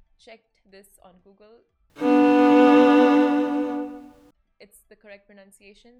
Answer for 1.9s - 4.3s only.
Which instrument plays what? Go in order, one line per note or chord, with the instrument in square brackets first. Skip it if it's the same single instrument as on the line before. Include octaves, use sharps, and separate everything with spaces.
[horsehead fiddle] B3 D4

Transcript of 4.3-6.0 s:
It's the correct pronunciation,